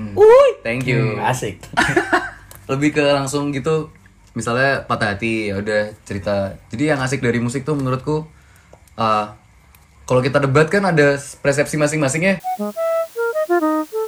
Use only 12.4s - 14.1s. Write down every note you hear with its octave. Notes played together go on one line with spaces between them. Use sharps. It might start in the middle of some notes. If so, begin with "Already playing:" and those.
F#5
G#3
E5
A#4
D#5
F4
D#4
A4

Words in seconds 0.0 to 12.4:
Uy, thank you. Asik. lebih ke langsung gitu. Misalnya patah hati, ya udah cerita. Jadi yang asik dari musik tuh menurutku uh, kalau kita debat kan ada persepsi masing-masingnya.